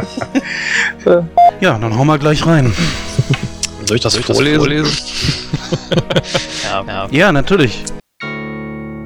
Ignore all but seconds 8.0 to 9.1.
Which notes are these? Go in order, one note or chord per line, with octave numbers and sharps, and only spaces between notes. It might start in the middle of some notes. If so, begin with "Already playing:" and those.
D2 A2 C#6 F6 A#6 C#7